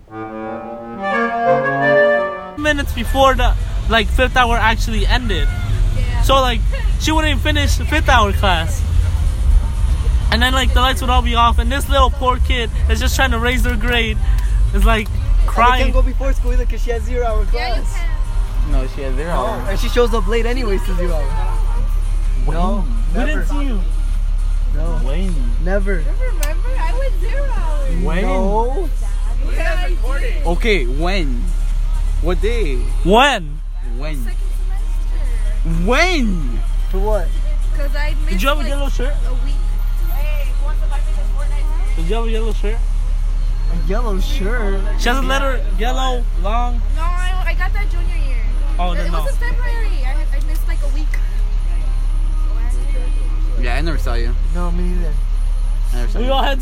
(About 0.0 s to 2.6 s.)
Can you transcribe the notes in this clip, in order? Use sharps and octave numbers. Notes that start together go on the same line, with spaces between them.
A2
A2
A#2
A#2
A#2
G3
D5
A#3 C#5
A#3
C#3 C5
C#3 C#5
A#3 D5
A#3
F#3
F#3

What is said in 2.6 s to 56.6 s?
minutes before the like fifth hour actually ended. So like she wouldn't even finish the fifth hour class. And then like the lights would all be off, and this little poor kid is just trying to raise her grade is like And I can't go before school either because she has zero hour Yeah, you class. can. No, she has zero. Oh, and she shows up late anyways to zero hour. No, we never. didn't see you. No, Wayne. never. Never Remember? I went zero hours. Wayne. No. Yeah, I did. Okay, when? What day? When? When? When? For what? Because I missed Did you have like a yellow shirt? A week. Did you have a yellow shirt? A yellow shirt? She has a letter yellow, long. No, I, I got that junior year. Oh, then It no. was in February. I, I missed like a week. Yeah, I never saw you. No, me neither. I never saw we you. all had